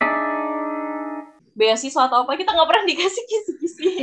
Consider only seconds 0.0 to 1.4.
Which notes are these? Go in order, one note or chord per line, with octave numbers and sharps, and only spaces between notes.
D4 D#4 G#4 D5 E5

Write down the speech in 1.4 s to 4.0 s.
beasiswa atau apa kita nggak pernah dikasih kisi-kisi.